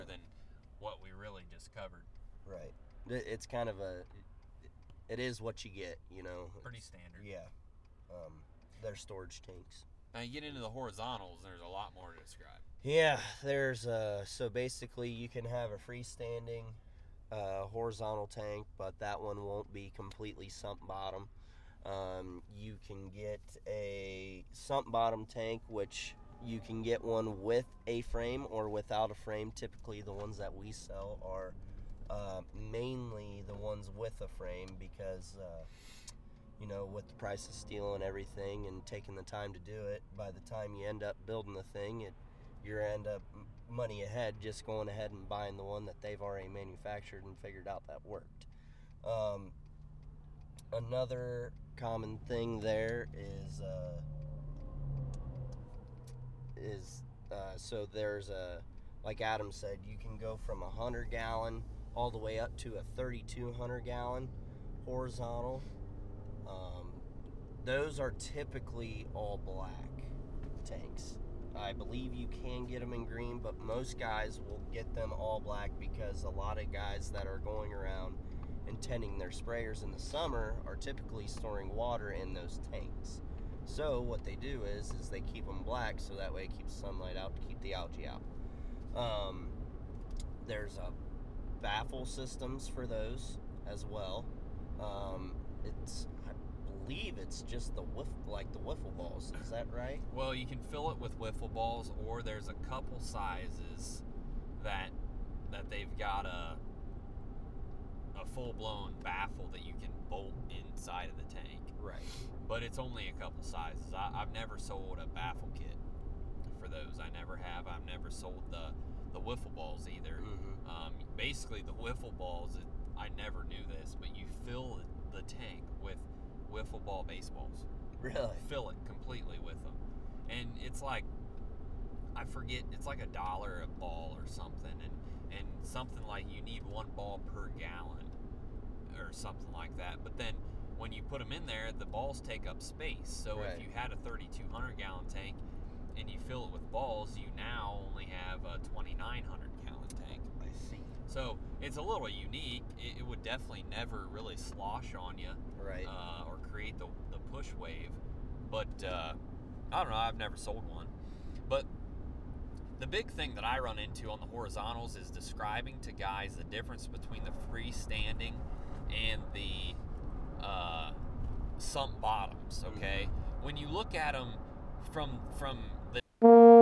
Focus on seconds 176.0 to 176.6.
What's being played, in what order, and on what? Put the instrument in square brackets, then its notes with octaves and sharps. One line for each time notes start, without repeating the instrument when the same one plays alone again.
[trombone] A#3